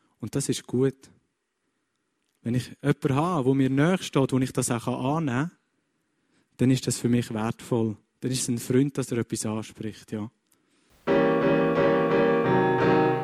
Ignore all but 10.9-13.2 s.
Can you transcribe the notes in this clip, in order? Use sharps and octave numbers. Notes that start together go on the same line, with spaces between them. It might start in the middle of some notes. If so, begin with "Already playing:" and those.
E3 G3 A#3 C#4
E3 G3 A#3 C#4
E3 G3 A#3 C#4
E3 G3 A#3 C#4
C3 D#3 F#3
C3 D#3 F#3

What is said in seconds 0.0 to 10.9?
Und das ist gut. Wenn ich jemanden habe, wo mir näher steht, wo ich das auch annehmen kann, dann ist das für mich wertvoll. Dann ist es ein Freund, dass er etwas anspricht, ja.